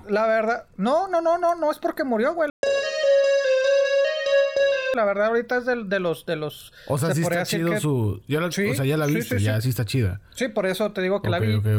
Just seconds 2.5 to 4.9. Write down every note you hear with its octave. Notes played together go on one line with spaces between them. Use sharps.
C#5
D#5
C#5
C#5
C5
C#5
C#5
D#5
C#5
C#5
C5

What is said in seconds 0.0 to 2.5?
La verdad. No, no, no, no, no es porque murió, güey.